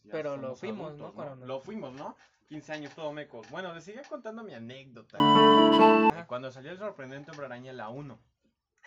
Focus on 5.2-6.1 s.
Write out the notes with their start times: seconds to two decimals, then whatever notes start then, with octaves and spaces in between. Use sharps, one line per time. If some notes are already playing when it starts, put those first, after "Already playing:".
Already playing: D3 A3 B5
5.35 A3
5.57 E4
5.72 B5
5.79 A3 A5